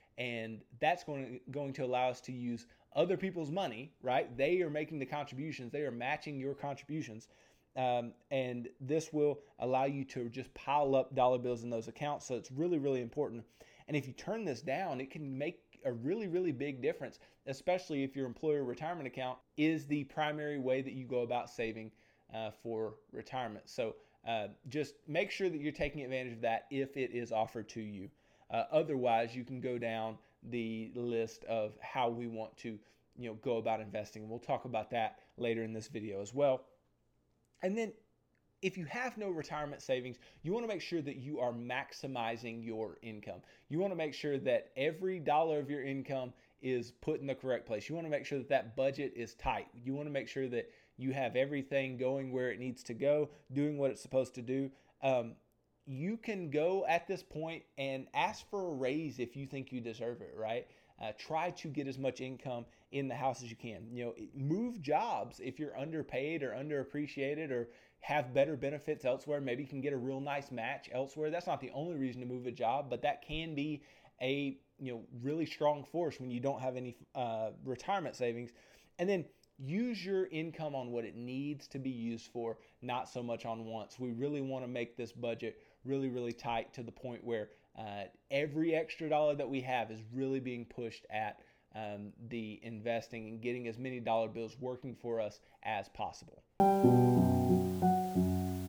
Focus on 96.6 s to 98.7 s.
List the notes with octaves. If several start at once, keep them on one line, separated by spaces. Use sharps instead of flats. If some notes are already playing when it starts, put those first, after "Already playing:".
Already playing: G3 G5
B2
F#2
F#3
F#3 F#5
F#2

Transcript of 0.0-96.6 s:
and that's going to, going to allow us to use other people's money right? They are making the contributions. They are matching your contributions. Um, and this will allow you to just pile up dollar bills in those accounts. So it's really really important. And if you turn this down it can make a really, really big difference, especially if your employer retirement account is the primary way that you go about saving uh, for retirement. So uh, just make sure that you're taking advantage of that if it is offered to you. Uh, otherwise, you can go down the list of how we want to you know go about investing. We'll talk about that later in this video as well. And then if you have no retirement savings, you want to make sure that you are maximizing your income. You want to make sure that every dollar of your income is put in the correct place. You want to make sure that that budget is tight. You want to make sure that you have everything going where it needs to go, doing what it's supposed to do. Um, you can go at this point and ask for a raise if you think you deserve it, right? Uh, try to get as much income in the house as you can. You know, move jobs if you're underpaid or underappreciated or have better benefits elsewhere. Maybe you can get a real nice match elsewhere. That's not the only reason to move a job, but that can be a you know really strong force when you don't have any uh, retirement savings. And then use your income on what it needs to be used for, not so much on wants. We really want to make this budget really, really tight to the point where uh, every extra dollar that we have is really being pushed at um, the investing and getting as many dollar bills working for us as possible.